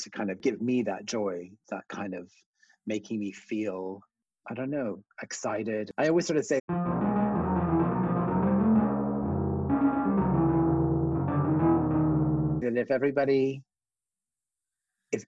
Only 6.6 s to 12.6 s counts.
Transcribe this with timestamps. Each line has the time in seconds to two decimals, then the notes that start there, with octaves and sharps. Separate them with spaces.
6.69 F3
6.85 C2 B2 F3
7.01 G#3
7.16 G#3
7.32 E2 C3 F3
7.44 F#3
7.55 F3
7.68 E3
7.80 C2 B2 F3
7.91 F#3
8.03 F3
8.16 F3
8.27 F2 C3 F#3
8.43 G3
8.59 A3
8.75 C2 C3 G#3
9.22 F2 C#3
9.69 C2 C3 C#4
9.81 C#4
9.93 C#4
10.05 G3
10.17 D2 C#3 F#3
10.34 E3
10.49 E3
10.64 D#2 C#3
11.12 F#2 C#3
11.28 D3
11.44 D#3
11.59 E2 B2 E3
11.75 D#3
11.91 D#3
12.07 D2 C#3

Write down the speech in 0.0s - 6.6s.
to kind of give me that joy, that kind of making me feel I don't know, excited. I always sort of say